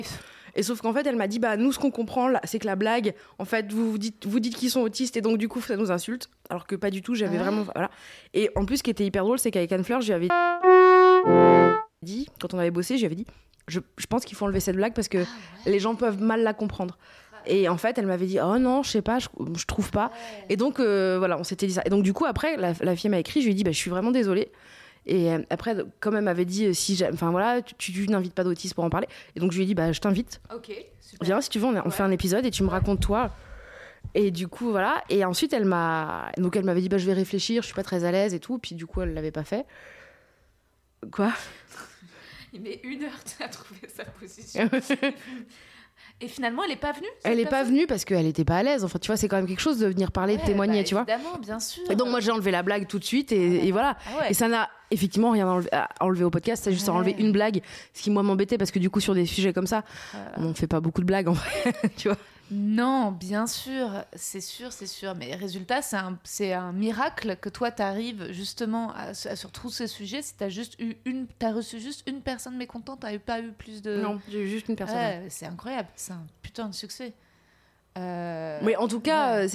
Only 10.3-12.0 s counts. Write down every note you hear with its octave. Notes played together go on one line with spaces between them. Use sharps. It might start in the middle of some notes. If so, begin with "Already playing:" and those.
Already playing: F4
F#4
C2 C3 F3 A4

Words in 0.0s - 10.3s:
Safe. Et sauf qu'en fait, elle m'a dit, bah, nous, ce qu'on comprend, c'est que la blague, en fait, vous, vous dites, vous dites qu'ils sont autistes et donc, du coup, ça nous insulte. Alors que pas du tout, j'avais Ah. vraiment, voilà. Et en plus, ce qui était hyper drôle, c'est qu'avec Anne Fleur, je lui avais